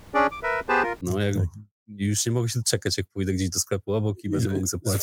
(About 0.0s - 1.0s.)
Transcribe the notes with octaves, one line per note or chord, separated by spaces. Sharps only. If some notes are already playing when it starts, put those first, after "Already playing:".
C#4 D4 G#4 D5
D6
A#4 B4 E5
B3 G4 G#4 B4 C5 A5
F4 A#4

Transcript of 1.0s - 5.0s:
No, jak, tak już nie mogę się doczekać, jak pójdę gdzieś do sklepu obok i będę mógł zapłacić.